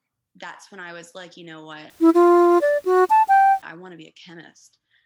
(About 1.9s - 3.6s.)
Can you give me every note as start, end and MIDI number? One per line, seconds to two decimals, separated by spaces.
2.01 2.10 64
2.14 2.58 65
2.61 2.78 74
2.85 3.04 66
3.10 3.23 81
3.28 3.53 79